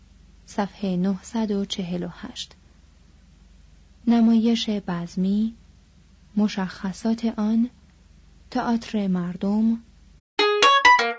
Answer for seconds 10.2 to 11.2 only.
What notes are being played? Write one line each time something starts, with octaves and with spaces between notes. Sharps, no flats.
G#4
C#5
B5
A#3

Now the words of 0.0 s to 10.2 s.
صفحه 948 نمایش بزمی مشخصات آن تئاتر مردم